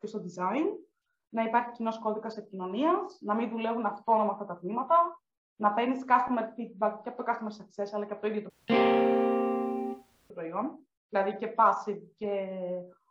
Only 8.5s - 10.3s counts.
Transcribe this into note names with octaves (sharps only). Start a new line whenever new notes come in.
A#3 C4 F#4 G4